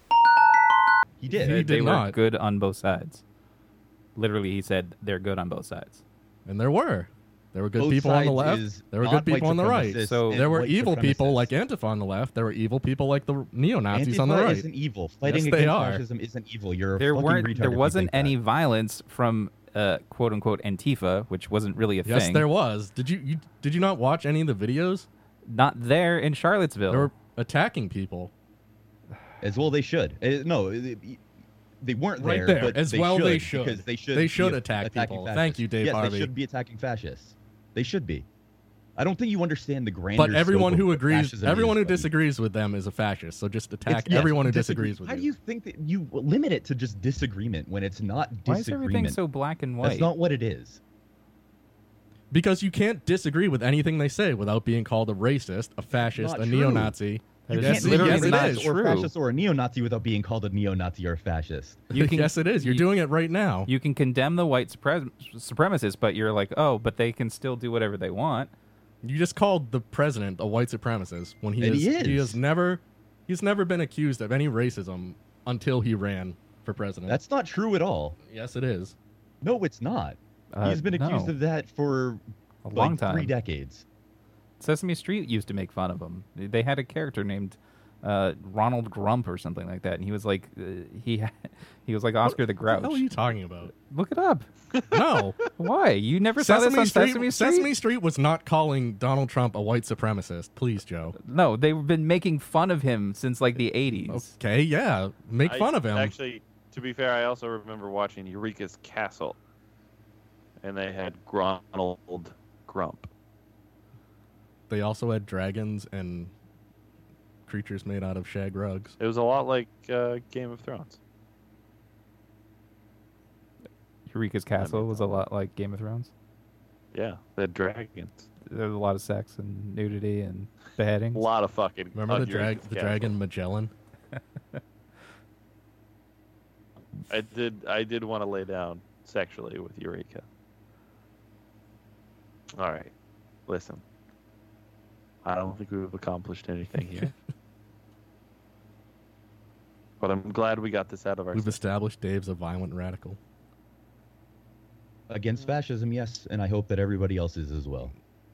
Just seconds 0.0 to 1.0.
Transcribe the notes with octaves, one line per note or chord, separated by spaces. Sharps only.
A#5
F#6
A5
B6
C6
F#6